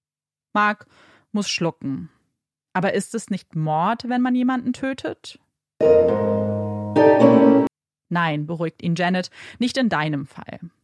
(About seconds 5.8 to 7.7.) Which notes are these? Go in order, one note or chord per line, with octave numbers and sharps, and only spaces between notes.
F2 A#4 D#5
G#2
D#4 G4 A4 D5
A3 A#3 C#4 E4 G4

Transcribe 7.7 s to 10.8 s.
Nein, beruhigt ihn Janet, nicht in deinem Fall.